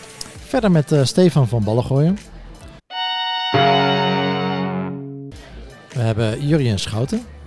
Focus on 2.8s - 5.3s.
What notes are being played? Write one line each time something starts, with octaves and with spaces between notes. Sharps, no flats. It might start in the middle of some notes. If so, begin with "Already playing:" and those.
F#5 A#5
F#2 C#3